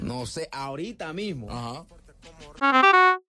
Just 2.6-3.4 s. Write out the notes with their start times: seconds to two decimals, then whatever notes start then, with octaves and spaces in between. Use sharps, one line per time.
2.62 C#4
2.72 C4
2.83 G4
2.93 F#4